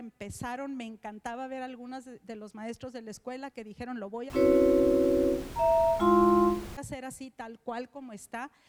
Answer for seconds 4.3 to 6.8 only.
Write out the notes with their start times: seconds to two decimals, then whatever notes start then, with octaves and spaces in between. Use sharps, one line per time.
4.33 C4 C#4 E4 F#4 B4 C#5
5.56 E5 A#5
5.99 G#3 E4 F4 F5 C6